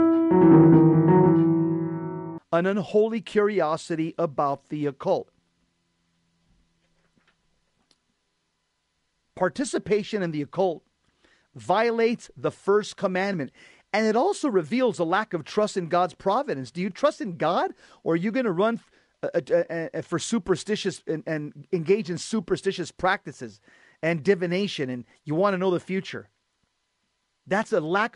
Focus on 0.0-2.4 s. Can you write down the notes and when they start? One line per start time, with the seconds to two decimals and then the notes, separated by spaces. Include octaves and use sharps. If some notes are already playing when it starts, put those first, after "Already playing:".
Already playing: E4
0.31 F#3
0.41 E3
0.51 D#3
0.62 E3
0.72 D#3
0.92 E3
1.08 F#3
1.23 E3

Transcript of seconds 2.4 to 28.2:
an unholy curiosity about the occult. Participation in the occult violates the first commandment. And it also reveals a lack of trust in God's providence. Do you trust in God, or are you going to run uh, uh, uh, for superstitious and, and engage in superstitious practices and divination, and you want to know the future? That's a lack